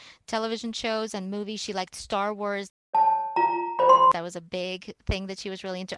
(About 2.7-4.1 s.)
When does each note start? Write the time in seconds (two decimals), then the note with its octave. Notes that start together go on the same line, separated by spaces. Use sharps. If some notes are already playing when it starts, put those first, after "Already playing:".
2.94 C#5 A5
3.36 F4 A#5
3.79 C5 B5
3.89 C6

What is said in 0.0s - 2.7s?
television shows and movies. She liked Star Wars.